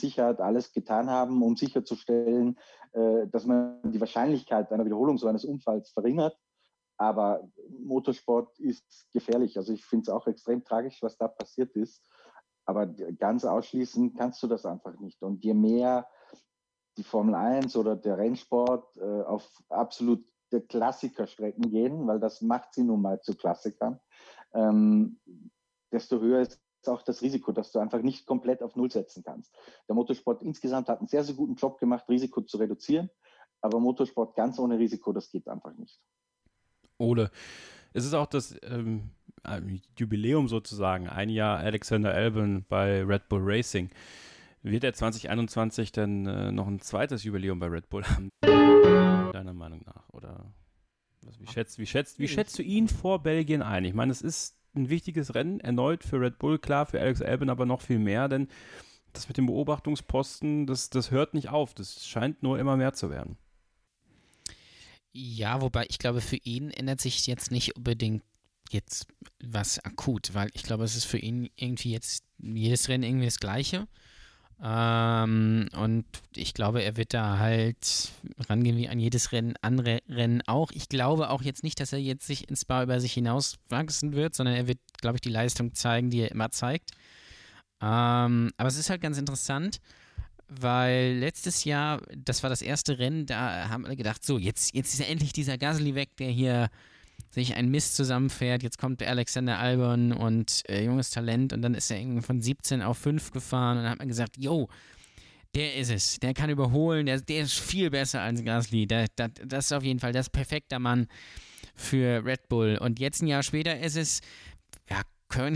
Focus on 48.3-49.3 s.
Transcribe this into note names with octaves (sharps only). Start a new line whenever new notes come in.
D4 G#4
F#2 F#3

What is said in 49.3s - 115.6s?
deiner Meinung nach? Oder wie schätzt, wie schätzt, wie schätzt du ihn vor Belgien ein? Ich meine, es ist ein wichtiges Rennen, erneut für Red Bull, klar, für Alex Albon aber noch viel mehr, denn das mit dem Beobachtungsposten, das, das hört nicht auf. Das scheint nur immer mehr zu werden. Ja, wobei ich glaube, für ihn ändert sich jetzt nicht unbedingt jetzt was akut, weil ich glaube, es ist für ihn irgendwie jetzt jedes Rennen irgendwie das Gleiche. Ähm, und ich glaube, er wird da halt rangehen wie an jedes Rennen, andere Rennen auch. Ich glaube auch jetzt nicht, dass er jetzt sich ins Bar über sich hinaus wachsen wird, sondern er wird, glaube ich, die Leistung zeigen, die er immer zeigt. Ähm, aber es ist halt ganz interessant, weil letztes Jahr, das war das erste Rennen, da haben alle gedacht, so, jetzt, jetzt ist ja endlich dieser Gasly weg, der hier sich ein Mist zusammenfährt. Jetzt kommt Alexander Albon und äh, junges Talent und dann ist er irgendwie von 17 auf 5 gefahren und dann hat man gesagt, yo, der ist es, der kann überholen, der, der ist viel besser als Gasly. Der, der, das ist auf jeden Fall das perfekte Mann für Red Bull. Und jetzt ein Jahr später ist es, ja, können